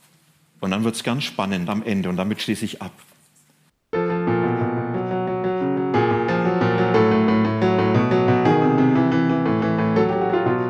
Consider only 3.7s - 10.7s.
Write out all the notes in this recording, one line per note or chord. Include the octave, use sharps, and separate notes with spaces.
F3 A4
F3
A#2
B2
B2
B2
F#3
F#3
F#3
F#3
C#3
F#3
A#2 G#4
A#2
F3
F#3
A#2
F#3
A2 A4
A2
A2
A2
F#3
A2
B2
F#3
B2
D#3 G#4
C3
C3
E3
E3
E3
A2
E3
A2
F#3 A4
G4
F#3
F#4
F#3 F4
B2 F4